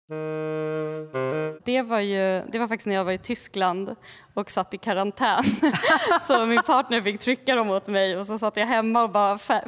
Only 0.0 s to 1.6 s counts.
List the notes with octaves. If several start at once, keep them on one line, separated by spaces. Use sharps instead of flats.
D#3
C3
D#3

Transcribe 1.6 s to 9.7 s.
det var ju, det var faktiskt när jag var i Tyskland och satt i karantän. så min partner fick trycka dem åt mig och så satt jag hemma och bara fär-